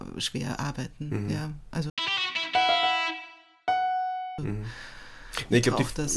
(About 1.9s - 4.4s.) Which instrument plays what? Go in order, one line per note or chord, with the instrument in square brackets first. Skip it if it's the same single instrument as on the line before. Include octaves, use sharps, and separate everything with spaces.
[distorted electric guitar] E4
G4
F#4
E4
[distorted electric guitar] E4 [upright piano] F#5
[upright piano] F5
F#5
F#5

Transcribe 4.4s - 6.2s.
Mhm. Nee, ich glaube, das.